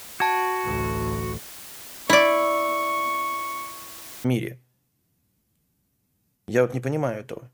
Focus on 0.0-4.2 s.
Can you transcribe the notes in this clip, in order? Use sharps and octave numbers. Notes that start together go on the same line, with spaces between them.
F#4 A5 G#6
A1 D2
E4 D5 C#6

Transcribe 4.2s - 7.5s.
мире. Я вот не понимаю этого,